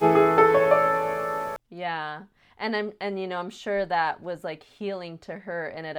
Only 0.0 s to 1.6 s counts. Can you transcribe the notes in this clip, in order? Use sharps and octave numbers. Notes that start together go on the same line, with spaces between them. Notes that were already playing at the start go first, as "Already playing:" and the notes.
Already playing: E3 A3 E4 G#4 A4
G#4
A4
C#5
D5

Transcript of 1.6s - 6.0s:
Yeah. And I'm and you know, I'm sure that was like healing to her in and